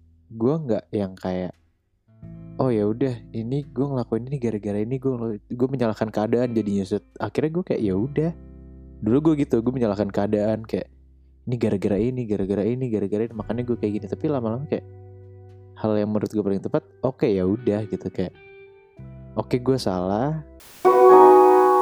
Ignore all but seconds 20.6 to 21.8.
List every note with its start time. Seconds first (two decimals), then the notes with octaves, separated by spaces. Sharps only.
20.85 F#4 B4
21.09 D#4 D#5 G#5